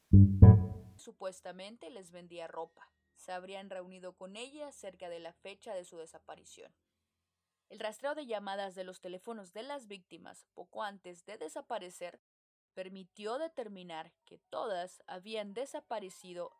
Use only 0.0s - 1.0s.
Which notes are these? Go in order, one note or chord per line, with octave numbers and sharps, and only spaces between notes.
G2
F#2 A2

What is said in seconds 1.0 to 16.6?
supuestamente les vendía ropa. Se habrían reunido con ella cerca de la fecha de su desaparición. El rastreo de llamadas de los teléfonos de las víctimas poco antes de desaparecer permitió determinar que todas habían desaparecido